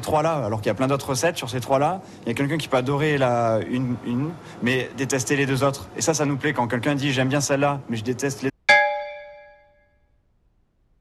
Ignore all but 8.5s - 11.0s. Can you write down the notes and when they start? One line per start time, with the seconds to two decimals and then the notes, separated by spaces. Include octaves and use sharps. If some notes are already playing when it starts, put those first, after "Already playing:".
8.69 D5 G#5 G#6 C7 D7